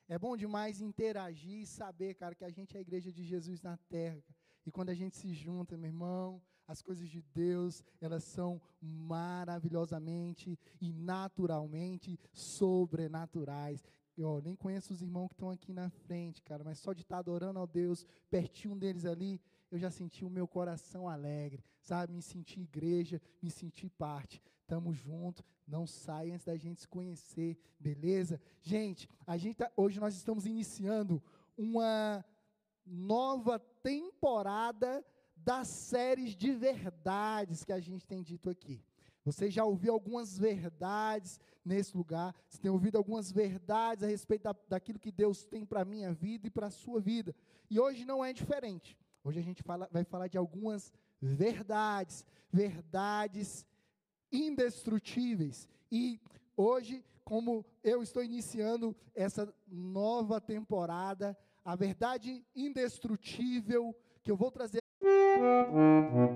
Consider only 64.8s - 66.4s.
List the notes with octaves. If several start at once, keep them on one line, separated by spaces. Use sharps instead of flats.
G4
B3
D#3
B2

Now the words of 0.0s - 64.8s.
É bom demais interagir e saber, cara, que a gente é a igreja de Jesus na terra. E quando a gente se junta, meu irmão, as coisas de Deus, elas são maravilhosamente e naturalmente sobrenaturais. Eu nem conheço os irmãos que estão aqui na frente, cara, mas só de estar adorando ao Deus, pertinho deles ali, eu já senti o meu coração alegre, sabe? Me senti igreja, me senti parte. Tamo junto, não sai antes da gente se conhecer, beleza? Gente, a gente tá, hoje nós estamos iniciando uma nova temporada das séries de verdades que a gente tem dito aqui. Você já ouviu algumas verdades nesse lugar, você tem ouvido algumas verdades a respeito da, daquilo que Deus tem para a minha vida e para a sua vida. E hoje não é diferente. Hoje a gente fala, vai falar de algumas verdades, verdades indestrutíveis. E hoje, como eu estou iniciando essa nova temporada, a verdade indestrutível que eu vou trazer